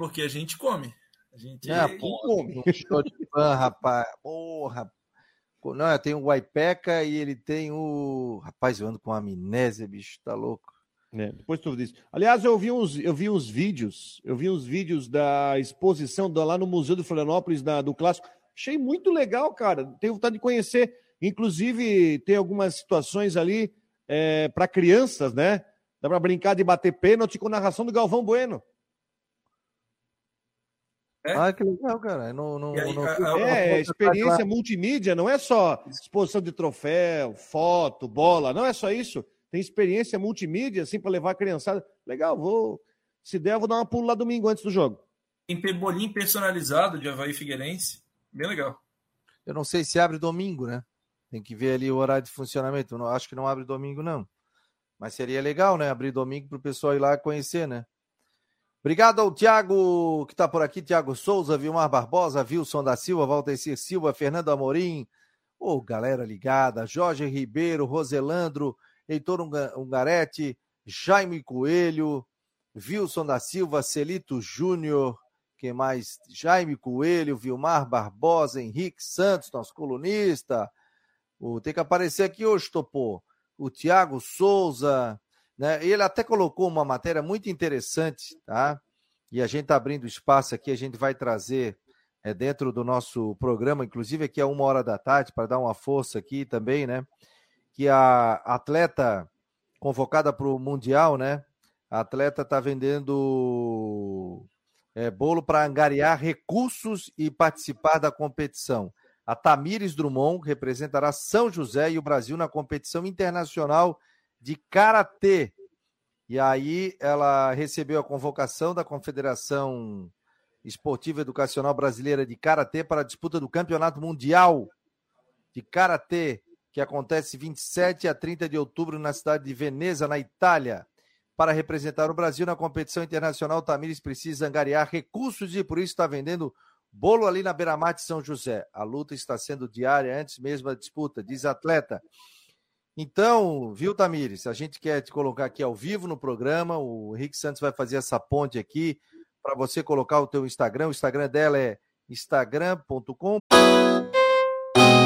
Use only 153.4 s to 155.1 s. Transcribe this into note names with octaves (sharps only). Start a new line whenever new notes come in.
F#3 B3 E4 G#4 B4
C5
B2 G#3 C4 D#5